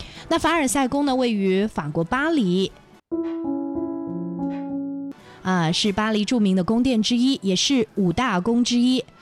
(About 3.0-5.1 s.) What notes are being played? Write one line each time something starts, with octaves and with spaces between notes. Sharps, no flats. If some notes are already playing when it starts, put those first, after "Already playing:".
E4
C#4
E4
F3
C#4
C#4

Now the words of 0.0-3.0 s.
那凡尔赛宫呢位于法国巴黎，